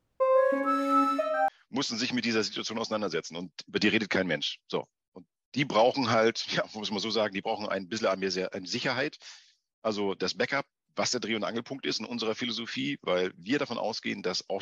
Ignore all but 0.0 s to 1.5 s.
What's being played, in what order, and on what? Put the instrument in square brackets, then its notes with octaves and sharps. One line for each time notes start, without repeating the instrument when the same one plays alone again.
[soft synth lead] C5
[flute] C#5
[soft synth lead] C#4
[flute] E6
[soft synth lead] D#5
G5